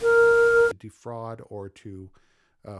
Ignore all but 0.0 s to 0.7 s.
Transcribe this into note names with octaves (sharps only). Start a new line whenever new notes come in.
A#4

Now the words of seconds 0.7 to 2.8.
defraud or to uh,